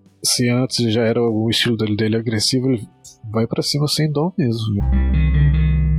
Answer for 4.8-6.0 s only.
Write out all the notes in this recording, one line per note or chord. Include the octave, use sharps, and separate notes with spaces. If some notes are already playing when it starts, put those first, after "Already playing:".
Already playing: C2 C3
G3
D#3
D3
D#3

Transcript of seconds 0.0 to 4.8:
se antes já era o estilo dele, dele agressivo, ele vai para cima sem dom mesmo.